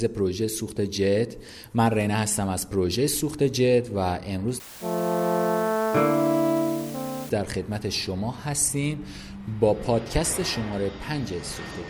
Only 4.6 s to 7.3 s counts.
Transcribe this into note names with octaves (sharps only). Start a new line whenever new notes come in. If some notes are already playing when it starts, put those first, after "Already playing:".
F3 A3
D3 A#3 E4
C4